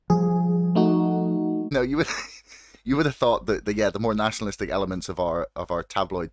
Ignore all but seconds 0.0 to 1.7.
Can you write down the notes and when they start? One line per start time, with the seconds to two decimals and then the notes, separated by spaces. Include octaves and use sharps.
0.10 F3 G3 G#4
0.75 A3 D#4 F#4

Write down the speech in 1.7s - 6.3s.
know, you would you would have thought that the yeah the more nationalistic elements of our of our tabloid